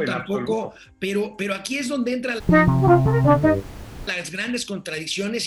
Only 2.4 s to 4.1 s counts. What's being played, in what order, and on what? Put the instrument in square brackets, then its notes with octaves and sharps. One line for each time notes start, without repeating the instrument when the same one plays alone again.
[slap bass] F3 [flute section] D#4
[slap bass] C3
[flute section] G4
[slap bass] C3 [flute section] F4
[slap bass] C3 [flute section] A4
[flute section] A#4
[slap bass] D3 [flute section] D4 D5
[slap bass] G2 [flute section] D#4 D#5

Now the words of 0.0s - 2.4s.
tampoco, absoluto. pero, pero aquí es donde entran